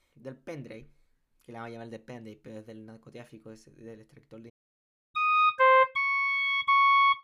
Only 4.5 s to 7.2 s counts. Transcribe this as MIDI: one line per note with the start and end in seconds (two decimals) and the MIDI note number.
5.15 5.49 87
5.59 5.82 72
5.96 6.61 85
6.68 7.12 85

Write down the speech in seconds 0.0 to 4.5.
del pendrive, que la vamos a llamar del pendrive, pero es del narcotráfico, es del extractor de